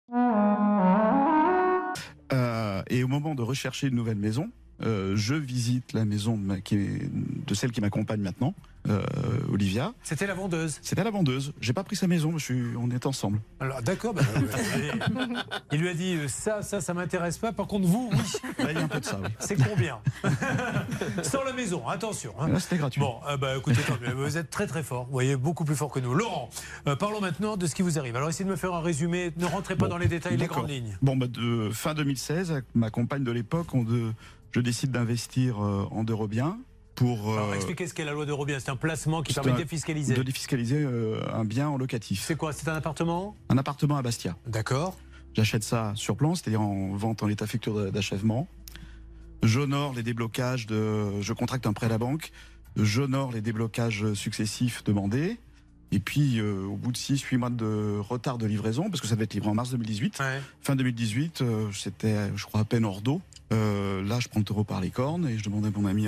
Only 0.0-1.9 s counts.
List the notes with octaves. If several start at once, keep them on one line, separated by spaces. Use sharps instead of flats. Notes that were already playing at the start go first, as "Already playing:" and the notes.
B3
G#3
G#3
F#3
A3
C#4
E4
D#4
F#4